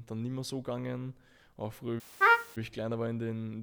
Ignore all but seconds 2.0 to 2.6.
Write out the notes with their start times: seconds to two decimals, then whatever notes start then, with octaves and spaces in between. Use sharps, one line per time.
2.21 G4
2.27 A#4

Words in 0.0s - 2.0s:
dann nicht mehr so gegangen. Auch früher,